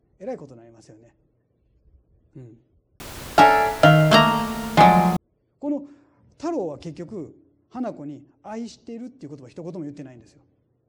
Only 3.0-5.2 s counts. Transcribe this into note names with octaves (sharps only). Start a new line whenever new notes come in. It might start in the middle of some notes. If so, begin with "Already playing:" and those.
C#4 D4 A4 E5 A#5
D#3 E5 F5
A3 A#3 A#5
F3 F#3 G#3 D5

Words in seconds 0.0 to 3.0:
えらいことになりますよね。うん、